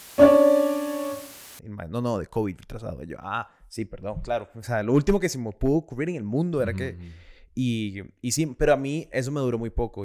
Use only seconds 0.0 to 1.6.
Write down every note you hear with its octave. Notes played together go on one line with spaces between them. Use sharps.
C#4 D4 C#5 D5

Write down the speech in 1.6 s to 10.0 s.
Y ma, no, no, de COVID retrasado. Y yo, ah, sí, perdón, claro. O sea, lo último que se me pudo ocurrir en el mundo era que... Y, y sí, pero a mí eso me duró muy poco.